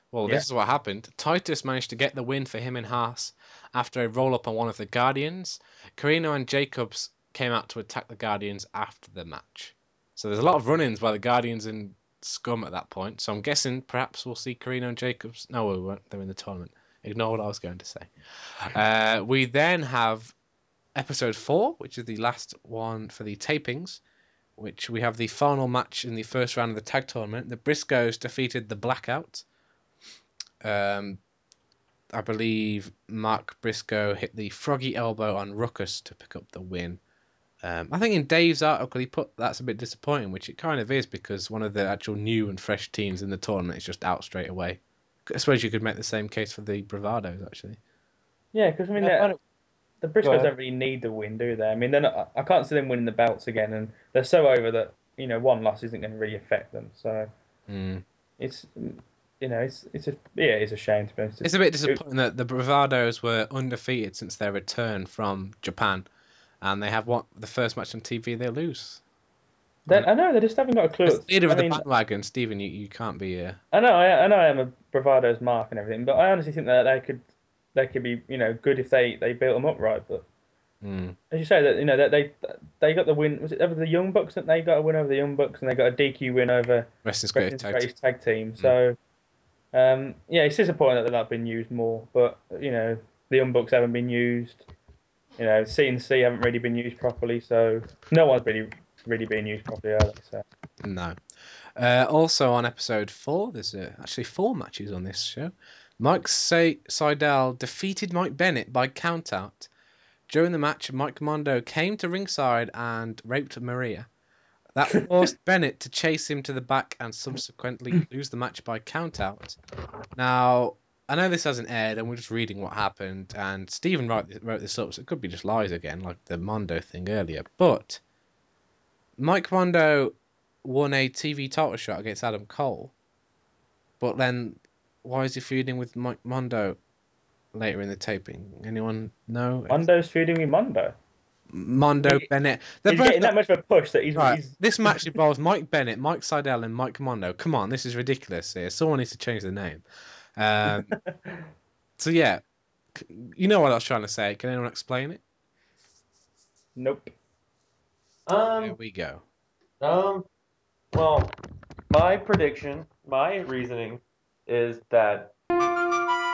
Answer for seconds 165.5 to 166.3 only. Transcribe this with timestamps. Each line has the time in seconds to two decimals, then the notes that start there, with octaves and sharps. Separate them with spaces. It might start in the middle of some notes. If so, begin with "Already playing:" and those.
Already playing: F4
165.59 D6
165.75 F6
165.91 D6
166.07 B5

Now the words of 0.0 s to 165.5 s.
Well, Yeah. this is what happened. Titus managed to get the win for him and Haas after a roll up on one of the Guardians. Corino and Jacobs came out to attack the Guardians after the match. So there's a lot of run ins by the Guardians and Scum at that point. So I'm guessing perhaps we'll see Corino and Jacobs. No, we won't. They're in the tournament. Ignore what I was going to say. Uh, we then have episode four, which is the last one for the tapings, which we have the final match in the first round of the tag tournament. The Briscoes defeated the Blackout. Um, I believe Mark Briscoe hit the froggy elbow on Ruckus to pick up the win. Um, I think in Dave's article he put that's a bit disappointing, which it kind of is because one of the actual new and fresh teams in the tournament is just out straight away. I suppose you could make the same case for the Bravados actually. Yeah, because I mean, I they're- find it- the Go Briscoes don't really need the win, do they? I mean, they're not, I can't see them winning the belts again, and they're so over that you know one loss isn't going to really affect them. So Mm. it's you know, it's it's a yeah, it's a shame to be honest. It's a bit disappointing that the Bravados were undefeated since their return from Japan, and they have what the first match on TV they lose. I know they just haven't got a clue. As leader of the mean, bandwagon, Stephen, you, you can't be. Uh, I know, I, I know, I'm a bravado's mark and everything, but I honestly think that they could, they could be, you know, good if they they built them up right. But mm, as you say, that you know that they they got the win. Was it over the Young Bucks that they got a win over the Young Bucks, and they got a DQ win over Wrestling's greatest tag tag team. So, um, yeah, it's disappointing that they've not been used more. But you know, the Young Bucks haven't been used. You know, C and C haven't really been used properly. So no one's really really being used properly, they? So. No. Uh, also on episode four, there's uh, actually four matches on this show. Mike Se- Sydal defeated Mike Bennett by countout. During the match, Mike Mondo came to ringside and raped Maria. That forced Bennett to chase him to the back and subsequently lose the match by countout. Now, I know this hasn't aired, and we're just reading what happened. And Stephen wrote, wrote this up, so it could be just lies again, like the Mondo thing earlier. But Mike Mondo won a TV title shot against Adam Cole. But then, why is he feuding with Mike Mondo later in the taping? Anyone know? Mondo's feuding with Mondo. Mondo He- Bennett. They're He's getting that much of a push that he's, Right. he's This match involves Mike Bennett, Mike Sydal, and Mike Mondo. Come on, this is ridiculous here. Someone needs to change the name. Um, so yeah, you know what I was trying to say. Can anyone explain it? nope. Here Um, we go. um, well, my prediction, my reasoning is that